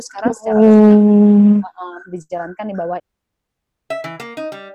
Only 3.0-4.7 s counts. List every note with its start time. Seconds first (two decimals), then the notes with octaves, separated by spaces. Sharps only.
3.90 E5
4.04 E3
4.20 A#3
4.37 D#4
4.52 G3